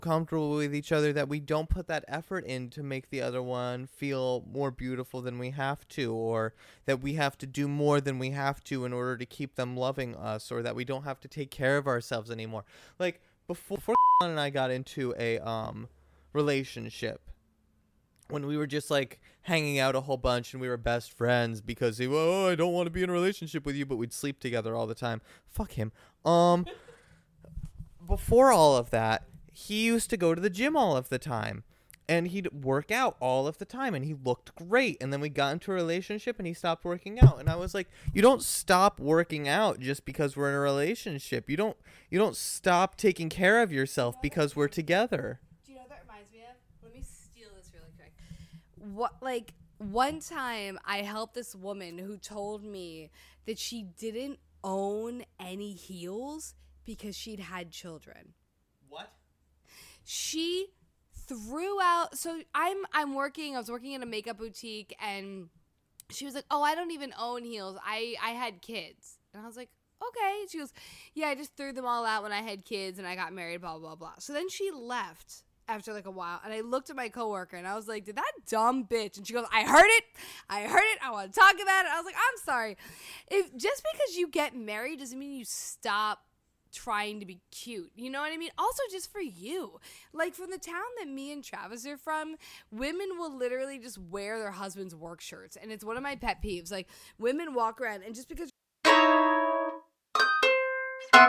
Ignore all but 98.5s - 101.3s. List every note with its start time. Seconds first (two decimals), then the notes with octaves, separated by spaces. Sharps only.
98.85 D#4 E4 C#5 A#5
100.15 D#6 G6
100.43 C5
101.13 B3 E5 C6 F#6